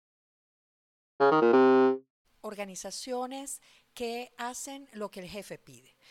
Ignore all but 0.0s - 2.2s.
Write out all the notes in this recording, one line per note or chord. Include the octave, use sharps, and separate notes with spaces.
C#3
D#3
A#2
C3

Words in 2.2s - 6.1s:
organizaciones que hacen lo que el jefe pide.